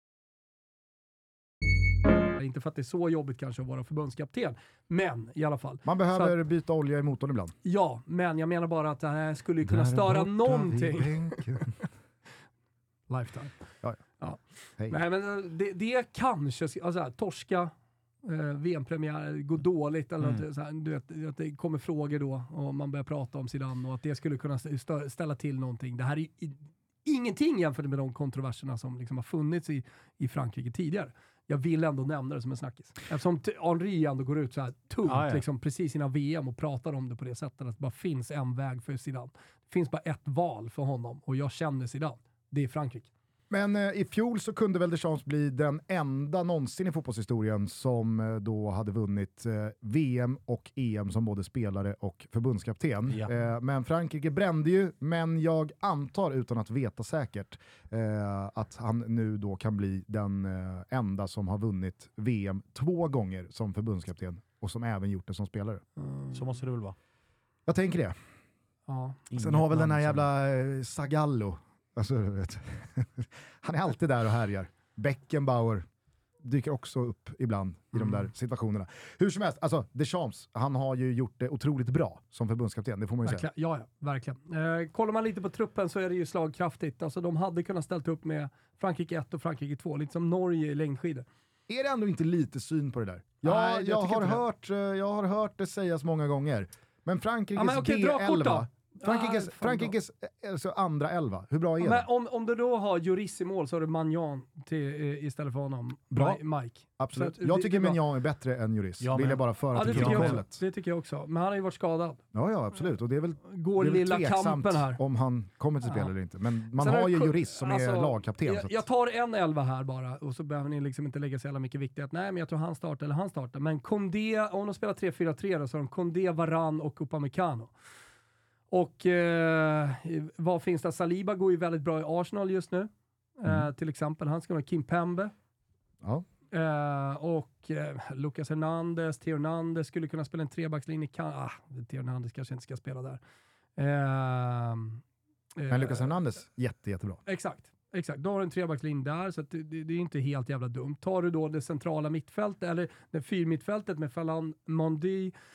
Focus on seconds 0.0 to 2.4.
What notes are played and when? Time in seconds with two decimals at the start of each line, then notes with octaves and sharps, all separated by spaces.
1.62 G#1 F#2 C#7
2.04 F3 G#3 C#4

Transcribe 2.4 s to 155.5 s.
Inte för att det är så jobbigt kanske att vara förbundskapten, men i alla fall. Man behöver byta olja i motorn ibland. Ja, men jag menar bara att det här skulle kunna störa någonting. Lifetime. Ja, Ja. Hej. Nej, men eh, det, det kanske, alltså här, torska, eh, VM-premiär, gå dåligt eller Mm. något, så här, du vet, att det kommer frågor då och man börjar prata om Zidane och att det skulle kunna ställa till någonting. Det här är ju ingenting jämfört med de kontroverserna som liksom har funnits i, i Frankrike tidigare. Jag vill ändå nämna det som en snackis. Eftersom Henri ändå går ut så här tungt Ja, ja. Liksom, precis innan VM och pratar om det på det sättet att det bara finns en väg för Zidane. Det finns bara ett val för honom och jag känner Zidane. Det är Frankrike. Men eh, i fjol så kunde väl Deschamps bli den enda någonsin i fotbollshistorien som eh, då hade vunnit eh, VM och EM som både spelare och förbundskapten. Ja. Eh, men Frankrike brände ju, men jag antar utan att veta säkert eh, att han nu då kan bli den eh, enda som har vunnit VM två gånger som förbundskapten och som även gjort det som spelare. Så måste det väl vara. Jag tänker det. Ja. Sen har väl den här jävla eh, Zagallo, alltså, han är alltid där och härjar. Beckenbauer dyker också upp ibland i de där situationerna. Hur som helst, alltså Deschamps, han har ju gjort det otroligt bra som förbundskapten, det får man ju säga. Verkligen. Ja, ja, verkligen. Eh, kollar man lite på truppen så är det ju slagkraftigt. Alltså, de hade kunnat ställt upp med Frankrike 1 och Frankrike 2, lite som Norge i längdskidor. Är det ändå inte lite syn på det där? Jag, Nej, jag jag, har hört, eh, jag har hört det sägas många gånger, men Frankrikes Ja, men B11, då. Frankrikes, Ah, Frankrikes eh, alltså andra elva, hur bra är det? om, om du då har Juris i mål så har du Magnan till, eh, istället för honom. Bra. Mi- Mike. Absolut. Att Jag det- tycker det är är bättre än Juris, Ja, vill jag bara föra Ja, det till protokollet. det tycker jag också. Men han har ju varit skadad. Ja, ja, absolut. Och det är väl, Går det är väl lilla kampen här. om han kommer till spel Ja. eller inte. Men man Sen har är ju Juris som är alltså, lagkapten. så Jag, jag tar en elva här bara och så behöver ni liksom inte lägga så jävla mycket vikt i att nej, men jag tror han startar eller han startar. Men Condé, om de spelar 3-4-3 då, så har de Condé, Varan och Upamecano. Och eh, vad finns det? Saliba går ju väldigt bra i Arsenal just nu. Eh, till exempel. Han ska vara Kim Pembe. ja. Eh, och eh, Lucas Hernandez, Theo Hernandez skulle kunna spela en trebackslinje. Kan, ah, Theo Hernandez kanske inte ska spela där. Eh, Men Lucas Hernandez, jätte, jättebra. Exakt. Exakt, då har du en trebackslinje där, så det, det, det är inte helt jävla dumt. Tar du då det centrala mittfältet, eller det fyrmittfältet med Falan Mondi,